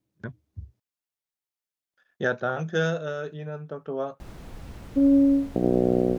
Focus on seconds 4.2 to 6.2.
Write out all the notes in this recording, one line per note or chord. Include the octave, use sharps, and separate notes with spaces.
C#4
B1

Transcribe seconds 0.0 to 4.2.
Ja, ja danke äh, Ihnen, Dr.